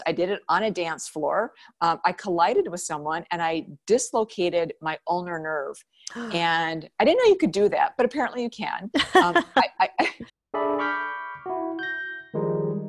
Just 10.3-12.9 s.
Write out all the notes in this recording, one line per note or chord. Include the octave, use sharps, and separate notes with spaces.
D4 G#4 A4 D5 E5 B5
B5 C#6 D6 F6 G6 B6
E4 F#4
G6 A#6
D#3 F3 G3 G#3 D#4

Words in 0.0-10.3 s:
I did it on a dance floor. Um, I collided with someone and I dislocated my ulnar nerve. and I didn't know you could do that, but apparently you can. Um, I, I,